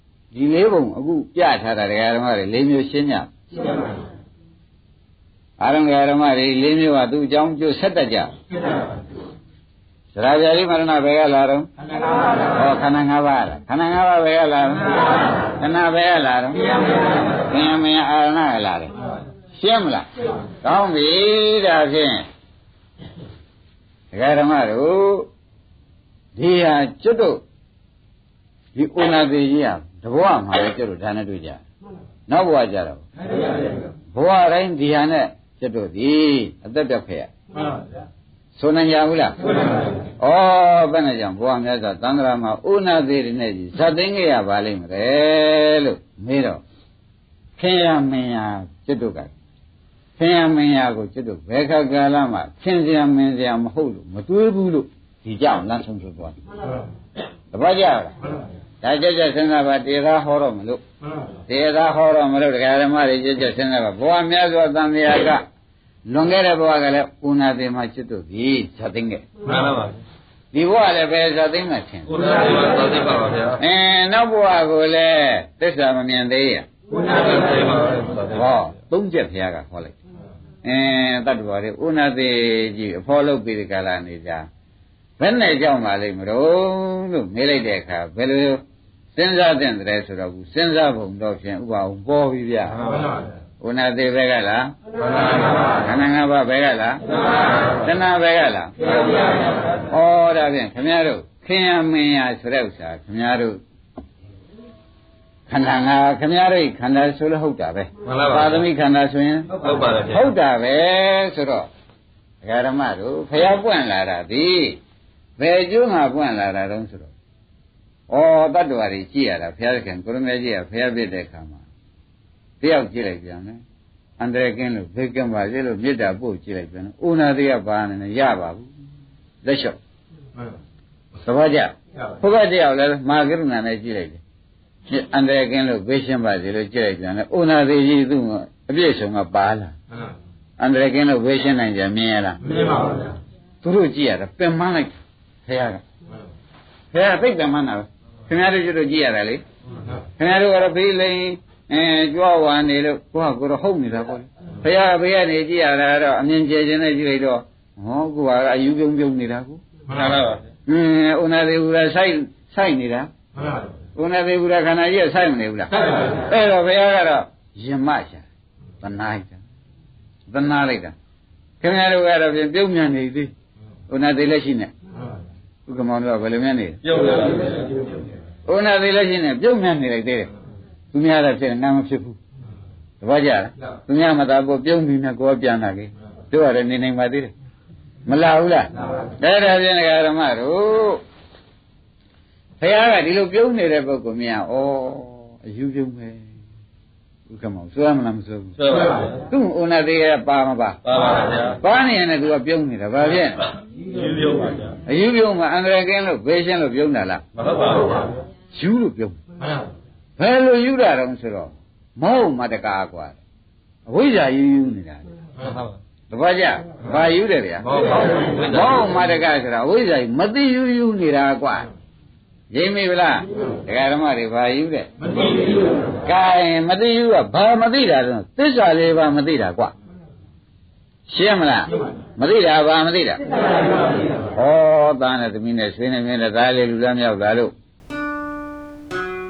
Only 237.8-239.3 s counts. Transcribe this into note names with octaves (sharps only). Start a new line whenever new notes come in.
D4
F#3